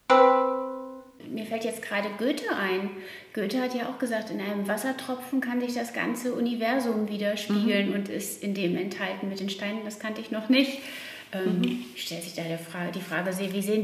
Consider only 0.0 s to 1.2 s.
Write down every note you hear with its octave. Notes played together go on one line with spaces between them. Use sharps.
C4 B4